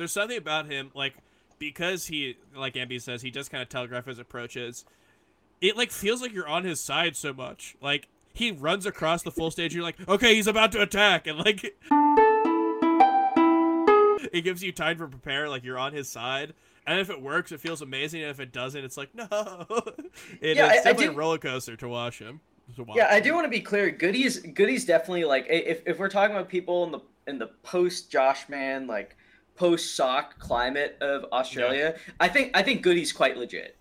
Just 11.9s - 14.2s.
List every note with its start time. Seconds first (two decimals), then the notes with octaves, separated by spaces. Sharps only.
11.91 D4
12.17 A4
12.45 E4
12.82 E4
13.00 G5
13.36 E4
13.87 G#4